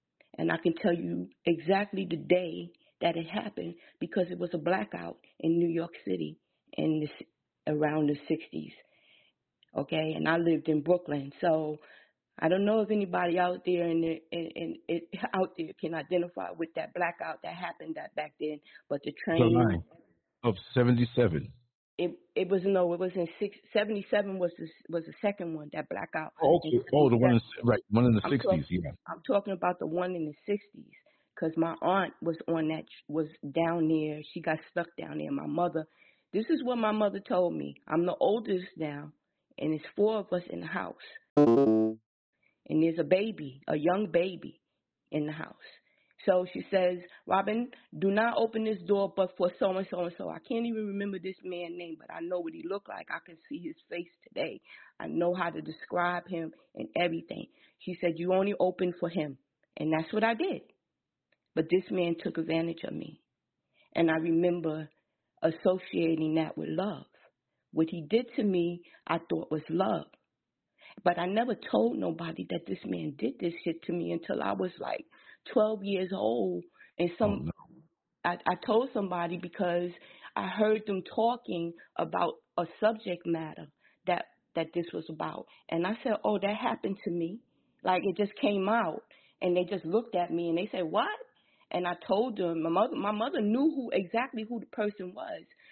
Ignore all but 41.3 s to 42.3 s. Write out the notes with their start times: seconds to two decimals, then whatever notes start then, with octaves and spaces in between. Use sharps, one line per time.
41.37 D3
41.47 A#2
41.56 C#3
41.66 A2